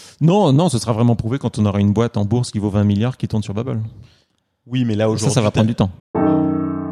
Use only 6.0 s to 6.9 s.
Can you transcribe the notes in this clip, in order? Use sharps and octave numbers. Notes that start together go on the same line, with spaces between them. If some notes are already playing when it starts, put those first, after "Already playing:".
F#2 D#3 A3 D#4 A4